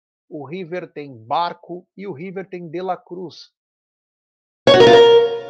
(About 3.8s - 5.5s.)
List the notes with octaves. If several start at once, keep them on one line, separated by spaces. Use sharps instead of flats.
C#5
F#4
A#4
F4
A#4